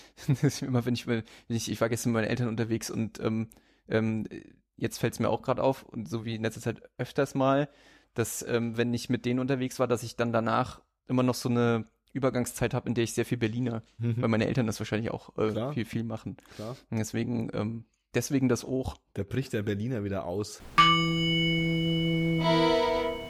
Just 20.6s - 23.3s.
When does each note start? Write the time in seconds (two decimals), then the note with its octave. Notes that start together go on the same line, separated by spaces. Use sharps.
20.78 E3 D6 C#7 F#7
22.39 B3 E4 A#4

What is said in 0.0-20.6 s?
immer wenn ich, wenn ich, ich war gestern mit meinen Eltern unterwegs und ähm, ähm, jetzt fällt es mir auch gerade auf und so wie in letzter Zeit öfters mal, dass ähm, wenn ich mit denen unterwegs war, dass ich dann danach immer noch so eine Übergangszeit habe, in der ich sehr viel Berliner, mhm. weil meine Eltern das wahrscheinlich auch äh, viel viel machen. Klar. Und deswegen ähm, deswegen das auch. Da bricht der Berliner wieder aus.